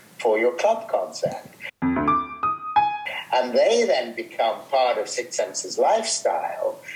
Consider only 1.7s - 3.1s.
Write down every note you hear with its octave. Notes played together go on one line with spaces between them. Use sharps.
F2
D2
D6
D#6
G#5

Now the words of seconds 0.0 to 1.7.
for your club concert.